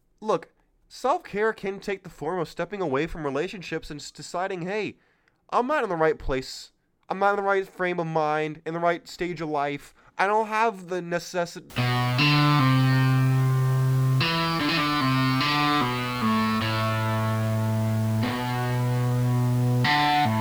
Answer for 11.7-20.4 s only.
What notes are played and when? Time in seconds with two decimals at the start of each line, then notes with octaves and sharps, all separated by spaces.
11.78 B2
12.18 D3
12.59 C3
14.20 E3
14.60 D3
14.69 E3
14.77 D3
15.01 C3
15.40 D3
15.81 B2
16.21 A2
16.62 A2
18.23 B2
19.84 D3
20.25 A2